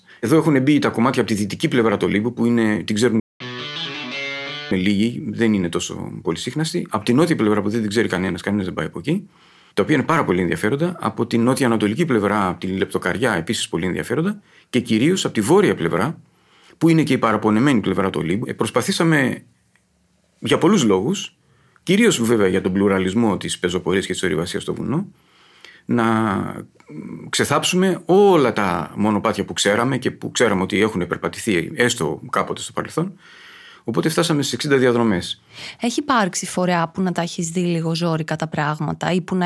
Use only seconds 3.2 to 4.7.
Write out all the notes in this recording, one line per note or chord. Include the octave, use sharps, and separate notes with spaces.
B2
D3
E3
C#3
D3
B2
C#3
D3